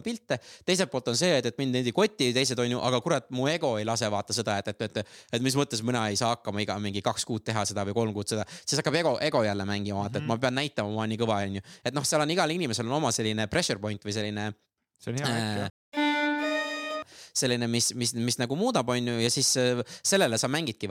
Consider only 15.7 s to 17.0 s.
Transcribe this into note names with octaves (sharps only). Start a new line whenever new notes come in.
D4
D#5